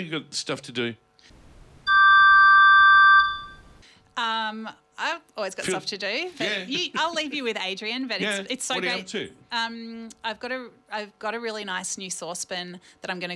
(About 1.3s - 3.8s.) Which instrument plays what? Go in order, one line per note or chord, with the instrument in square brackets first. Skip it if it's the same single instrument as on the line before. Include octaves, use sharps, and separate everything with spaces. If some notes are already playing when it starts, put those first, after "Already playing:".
[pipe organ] D6 G6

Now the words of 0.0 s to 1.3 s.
Or you got stuff to do?